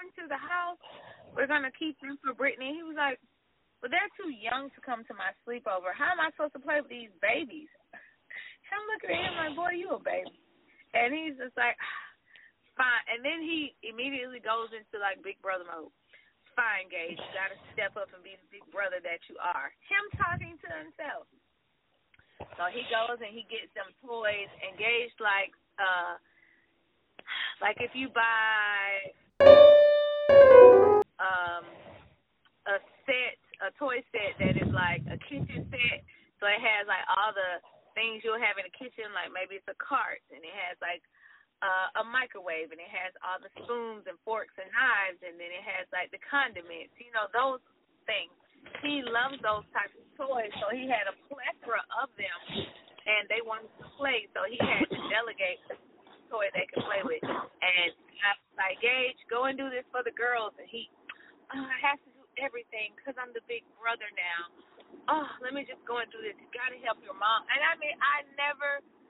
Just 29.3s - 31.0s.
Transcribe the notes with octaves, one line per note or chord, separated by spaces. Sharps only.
C#5
D5
C#5
C5
B4
F#4
G4
G#4